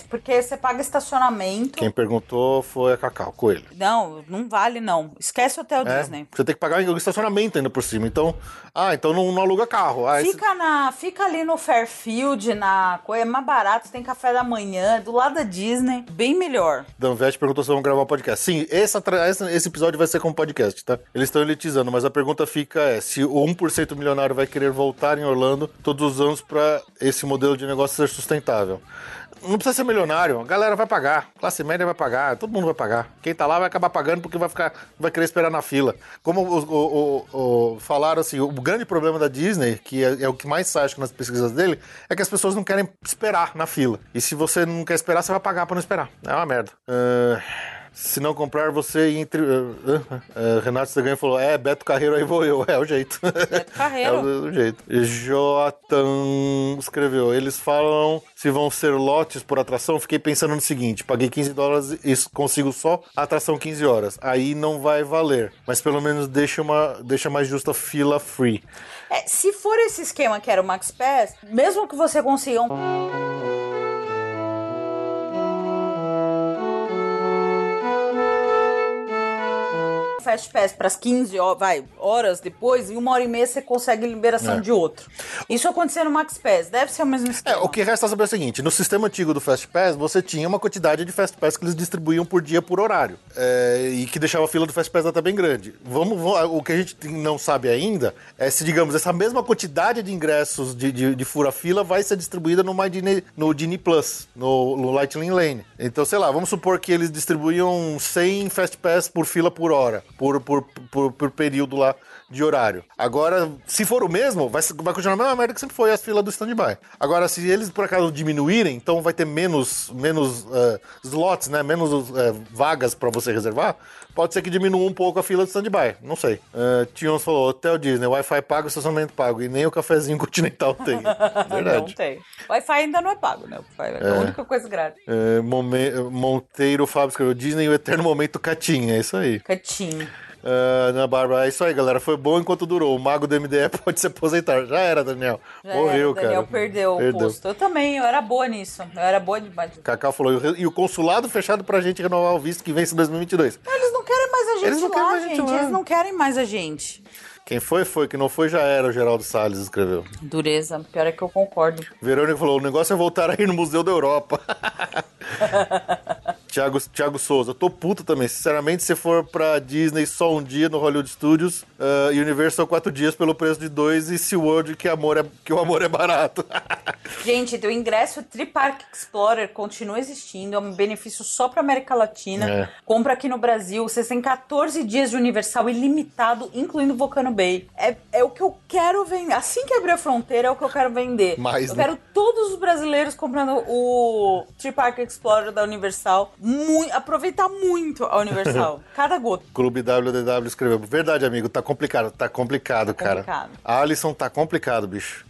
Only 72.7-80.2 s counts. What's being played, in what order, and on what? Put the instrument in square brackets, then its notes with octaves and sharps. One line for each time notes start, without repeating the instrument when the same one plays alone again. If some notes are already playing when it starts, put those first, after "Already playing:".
Already playing: [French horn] C#3
[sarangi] F#4
[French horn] C#3 [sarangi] B4
[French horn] B2 [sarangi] B4
[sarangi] A4
[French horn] A2 [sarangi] A4
[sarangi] E4
[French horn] B2
[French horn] F#3 [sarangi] E4
[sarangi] E4
[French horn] E3
[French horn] A3 [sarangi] F#4
[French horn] F#3 [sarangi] A4
[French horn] F#3
[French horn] B3 [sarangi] B4
[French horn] B3 [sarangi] A4
[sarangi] A4
[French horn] A3 [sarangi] A4
[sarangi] B4
[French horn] E3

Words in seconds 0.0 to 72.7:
Porque você paga estacionamento. Quem perguntou foi a Cacau, Coelho. Não, não vale, não. Esquece o Hotel É, Disney. Você tem que pagar o estacionamento ainda por cima. Então, ah, então não, não aluga carro. Ah, esse- Fica, na, fica ali no Fairfield, na coisa é mais barato, tem café da manhã, do lado da Disney, bem melhor. Danvete perguntou se vamos gravar um podcast. Sim, essa tra- essa- esse episódio vai ser como podcast, tá? Eles estão elitizando, mas a pergunta fica é se o 1% milionário vai querer voltar em Orlando todos os anos para esse modelo de negócio ser sustentável. Não precisa ser milionário, a galera vai pagar, classe média vai pagar, todo mundo vai pagar. Quem tá lá vai acabar pagando porque vai ficar, vai querer esperar na fila. Como o, o- o- falaram assim, o grande problema da Disney, que é, é o que mais sai acho nas pesquisas dele, é que as pessoas não querem esperar na fila. E se você não quer esperar, você vai pagar pra não esperar. É uma merda. Ah, se não comprar, você entre. ah, ah, ah, Renato Stegan falou: É, Beto Carreiro, aí vou eu. É o jeito. Beto Carreiro. é o, o jeito. Joatan escreveu: Eles falam se vão ser lotes por atração. Fiquei pensando no seguinte: paguei 15 dólares e consigo só atração 15 horas. Aí não vai valer. Mas pelo menos deixa, uma, deixa mais justa fila free. É, se for esse esquema que era o Max Pass, mesmo que você consiga um